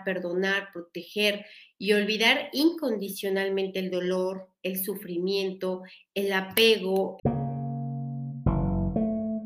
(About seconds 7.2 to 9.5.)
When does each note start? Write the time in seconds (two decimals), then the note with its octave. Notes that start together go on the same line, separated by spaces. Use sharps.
7.25 C#3 A#3
8.46 F#1 E3
8.96 A3